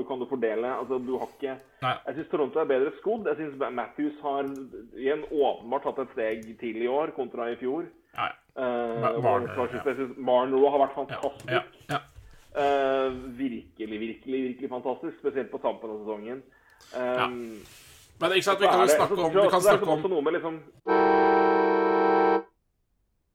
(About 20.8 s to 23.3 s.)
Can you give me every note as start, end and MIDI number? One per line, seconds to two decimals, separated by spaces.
20.88 22.36 55
20.88 22.36 64
20.88 22.36 66
20.88 22.36 69
20.88 22.36 70
20.88 22.36 79